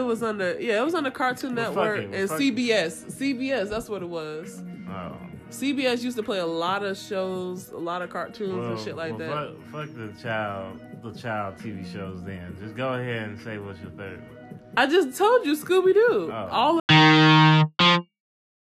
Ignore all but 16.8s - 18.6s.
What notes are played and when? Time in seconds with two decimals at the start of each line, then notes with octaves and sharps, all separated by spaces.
16.90 D#3
17.81 F3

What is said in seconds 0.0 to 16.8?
was under. Yeah, it was under Cartoon Well, Network it, and it. CBS. CBS, that's what it was. Oh. CBS used to play a lot of shows, a lot of cartoons Well, and shit like well, that. Fuck, fuck the child, the child TV shows. Then just go ahead and say what's your third. I just told you Scooby Doo. Oh. All